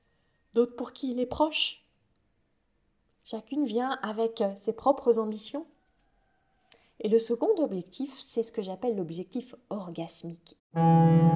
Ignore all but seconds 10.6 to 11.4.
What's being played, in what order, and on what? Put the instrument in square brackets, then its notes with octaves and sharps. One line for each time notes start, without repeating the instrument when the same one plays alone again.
[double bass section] E2 D3 F3 [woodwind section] E3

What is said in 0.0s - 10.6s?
d'autres pour qui il est proche. Chacune vient avec ses propres ambitions. Et le second objectif, c'est ce que j'appelle l'objectif orgasmique.